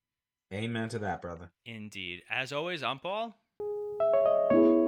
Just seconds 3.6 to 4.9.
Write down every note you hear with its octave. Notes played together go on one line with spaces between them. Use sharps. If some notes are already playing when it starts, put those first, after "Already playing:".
Already playing: G#4
E5
C#5
D#5
B3 E4 G#4 C#5